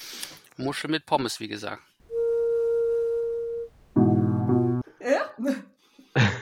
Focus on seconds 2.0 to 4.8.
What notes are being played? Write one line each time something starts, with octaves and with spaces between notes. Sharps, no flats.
A#4
G#2 B2 E3 B3
B2 F4